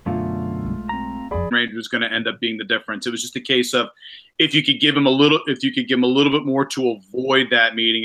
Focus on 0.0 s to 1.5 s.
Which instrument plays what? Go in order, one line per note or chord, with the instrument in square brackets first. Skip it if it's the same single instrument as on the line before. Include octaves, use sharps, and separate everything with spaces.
[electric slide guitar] F#2 B2 D3 [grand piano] A3 F4 F5
[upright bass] B1 G#3
[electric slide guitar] C4 A#5
[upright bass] F#1 F2 [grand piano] G#4 D5 B5